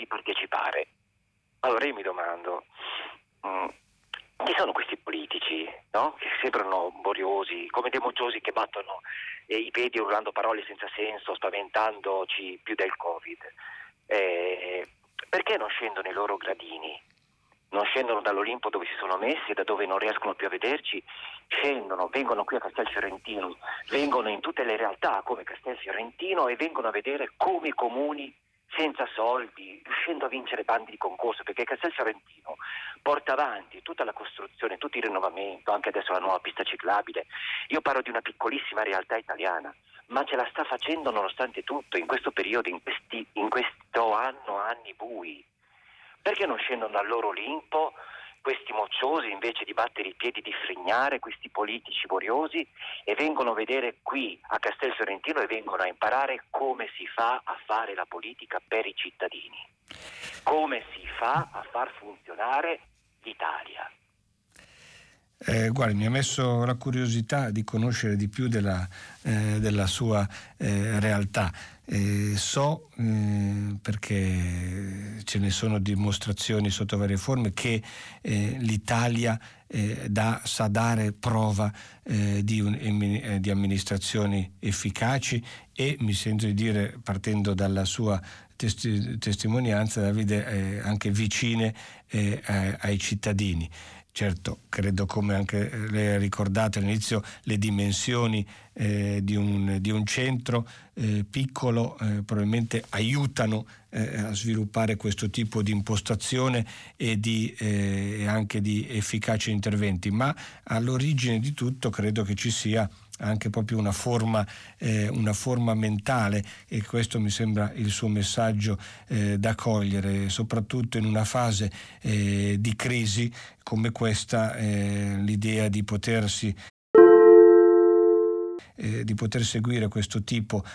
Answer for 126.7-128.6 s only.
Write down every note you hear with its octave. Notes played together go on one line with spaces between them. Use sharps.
F4 A4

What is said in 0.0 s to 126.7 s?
di partecipare. Allora io mi domando, mm, chi sono questi politici no? che sembrano boriosi, come dei mocciosi che battono eh, i piedi urlando parole senza senso, spaventandoci più del Covid? Eh, perché non scendono i loro gradini? Non scendono dall'Olimpo dove si sono messi e da dove non riescono più a vederci, scendono, vengono qui a Castel Fiorentino, vengono in tutte le realtà come Castel Fiorentino e vengono a vedere come i comuni senza soldi, riuscendo a vincere bandi di concorso, perché Castel Fiorentino porta avanti tutta la costruzione, tutto il rinnovamento, anche adesso la nuova pista ciclabile. Io parlo di una piccolissima realtà italiana ma ce la sta facendo nonostante tutto in questo periodo, in, questi, in questo anno, anni bui. Perché non scendono dal loro Olimpo questi mocciosi invece di battere i piedi, di frignare, questi politici boriosi e vengono a vedere qui a Castel Fiorentino e vengono a imparare come si fa a fare la politica per i cittadini, come si fa a far funzionare l'Italia. Eh, guardi, mi ha messo la curiosità di conoscere di più della, eh, della sua eh, realtà. Eh, so, eh, perché ce ne sono dimostrazioni sotto varie forme, che eh, l'Italia da, sa dare prova di, un, di amministrazioni efficaci e mi sento di dire, partendo dalla sua testi, testimonianza, Davide, anche vicine ai cittadini. Certo, credo come anche lei ha ricordato all'inizio le dimensioni eh, di, un, di, un, centro eh, piccolo eh, probabilmente aiutano eh, a sviluppare questo tipo di impostazione e di, eh, anche di efficaci interventi, ma all'origine di tutto credo che ci sia anche proprio una forma, eh, una forma, mentale e questo mi sembra il suo messaggio eh, da cogliere, soprattutto in una fase eh, di crisi come questa, eh, l'idea di, potersi,